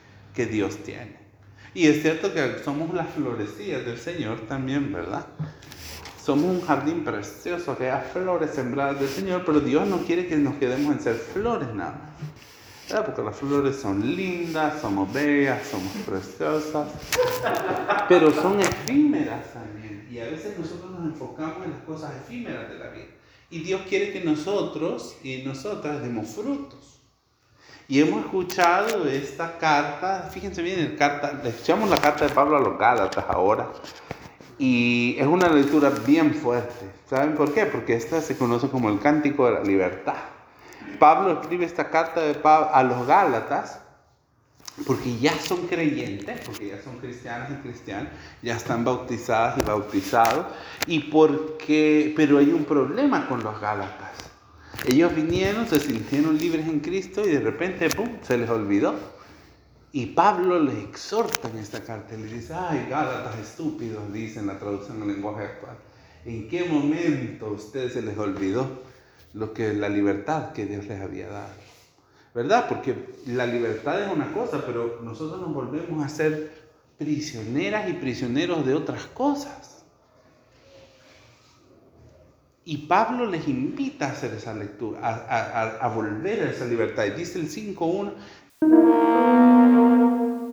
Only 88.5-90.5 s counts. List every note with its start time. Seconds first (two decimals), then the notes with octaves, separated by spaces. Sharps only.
88.62 D#4
88.72 A#3 E4
88.87 E4
89.15 B3